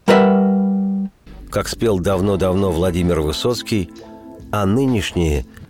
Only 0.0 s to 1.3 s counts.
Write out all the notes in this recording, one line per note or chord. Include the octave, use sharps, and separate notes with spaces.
G3 A#4 B4 D#5 E5 F#5